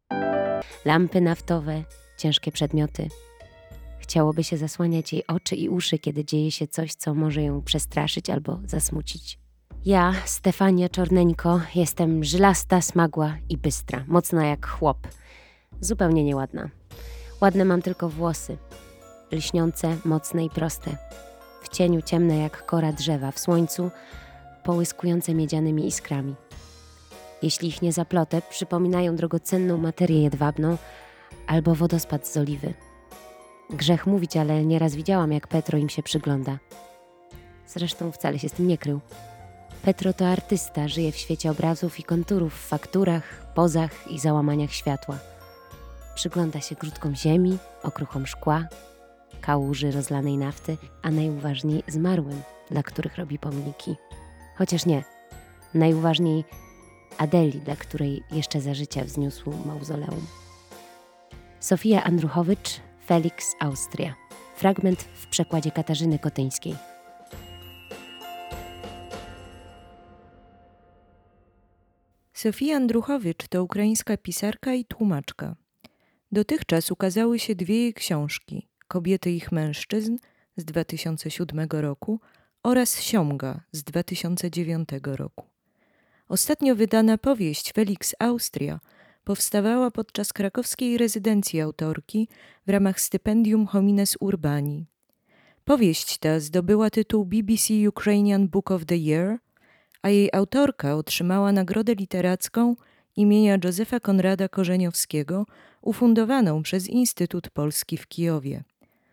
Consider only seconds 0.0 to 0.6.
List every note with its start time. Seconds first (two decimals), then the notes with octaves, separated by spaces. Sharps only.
0.10 G2 D3 G3 B3 G5
0.22 E5
0.33 D5
0.46 E5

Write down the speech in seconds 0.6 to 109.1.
lampy naftowe, ciężkie przedmioty. Chciałoby się zasłaniać jej oczy i uszy, kiedy dzieje się coś, co może ją przestraszyć albo zasmucić. Ja, Stefania Czorneńko, jestem żylasta, smagła i bystra, mocna jak chłop. Zupełnie nieładna. Ładne mam tylko włosy. Lśniące, mocne i proste. W cieniu ciemne jak kora drzewa, w słońcu połyskujące miedzianymi iskrami. Jeśli ich nie zaplotę, przypominają drogocenną materię jedwabną albo wodospad z oliwy. Grzech mówić, ale nieraz widziałam, jak Petro im się przygląda. Zresztą wcale się z tym nie krył. Petro to artysta, żyje w świecie obrazów i konturów, w fakturach, pozach i załamaniach światła. Przygląda się grudkom ziemi, okruchom szkła, kałuży rozlanej nafty, a najuważniej zmarłym, dla których robi pomniki. Chociaż nie. Najuważniej Adeli, dla której jeszcze za życia wzniósł mauzoleum. Sofia Andruchowicz, Felix Austria. Fragment w przekładzie Katarzyny Kotyńskiej. Sofia Andruchowicz to ukraińska pisarka i tłumaczka. Dotychczas ukazały się dwie jej książki: Kobiety ich mężczyzn z 2007 roku oraz Siomga z 2009 roku. Ostatnio wydana powieść Felix Austria powstawała podczas krakowskiej rezydencji autorki w ramach stypendium Homines Urbani. Powieść ta zdobyła tytuł BBC Ukrainian Book of the Year, a jej autorka otrzymała nagrodę literacką imienia Józefa Konrada Korzeniowskiego, ufundowaną przez Instytut Polski w Kijowie.